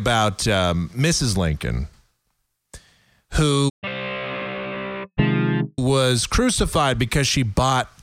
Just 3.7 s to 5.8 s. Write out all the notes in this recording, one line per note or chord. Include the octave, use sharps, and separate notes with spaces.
G3 C5
C3 D#3 F3 G#3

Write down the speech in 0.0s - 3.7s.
about um, Mrs. Lincoln, who